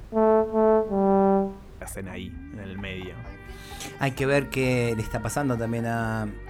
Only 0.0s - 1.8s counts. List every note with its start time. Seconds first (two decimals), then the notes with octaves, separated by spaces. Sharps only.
0.14 A3
0.52 A3
0.90 G3